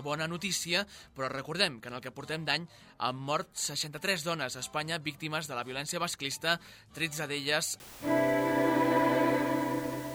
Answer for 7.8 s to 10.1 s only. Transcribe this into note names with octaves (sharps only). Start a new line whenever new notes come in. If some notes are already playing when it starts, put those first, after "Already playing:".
C3 D4 E4 B4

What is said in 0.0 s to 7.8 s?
bona notícia, però recordem que en el que portem d'any han mort 63 dones a Espanya víctimes de la violència masclista, 13 d'elles